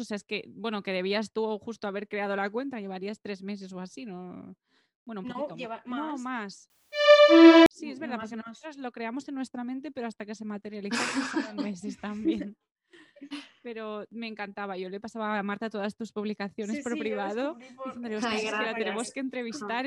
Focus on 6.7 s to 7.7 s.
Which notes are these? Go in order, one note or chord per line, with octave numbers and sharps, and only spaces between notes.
D5
E4